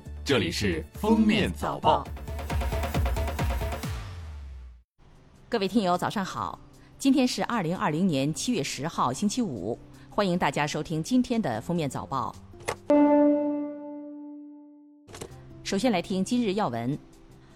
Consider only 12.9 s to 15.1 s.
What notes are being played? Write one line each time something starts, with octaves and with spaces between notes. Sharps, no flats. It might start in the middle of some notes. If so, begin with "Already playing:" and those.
Already playing: D4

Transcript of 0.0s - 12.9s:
这里是《封面早报》。各位听友，早上好！今天是二零二零年七月十号，星期五，欢迎大家收听今天的《封面早报》。